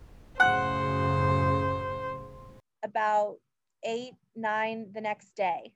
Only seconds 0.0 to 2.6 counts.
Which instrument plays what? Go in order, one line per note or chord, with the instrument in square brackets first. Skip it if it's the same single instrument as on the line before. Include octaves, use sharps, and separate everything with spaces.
[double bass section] F#2 A2 C#3 [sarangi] C5 [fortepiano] F#5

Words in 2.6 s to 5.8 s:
about eight, nine the next day.